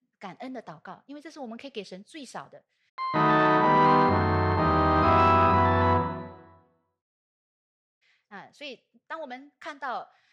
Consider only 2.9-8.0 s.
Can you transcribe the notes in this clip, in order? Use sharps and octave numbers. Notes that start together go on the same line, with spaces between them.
C6
D#3 F#3 A3 D#4 B5
A5
B5
D#3 G3 B3 B5
C6
F#2 D#3 A3
E2 D#3 G3 D#4
F#2 E3 G3 B3 E4 D#6
E6
D#6
F#2 E3 B3 B5
A5
B5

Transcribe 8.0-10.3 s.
啊。所以，当我们看到。